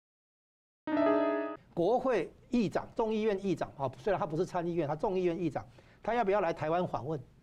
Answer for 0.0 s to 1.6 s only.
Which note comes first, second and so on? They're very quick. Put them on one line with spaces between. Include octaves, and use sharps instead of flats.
D#4 D4 E5 D5 G#4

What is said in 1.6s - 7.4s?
国会议长、众议院议长啊，虽然他不是参议院，他众议院议长，他要不要来台湾访问，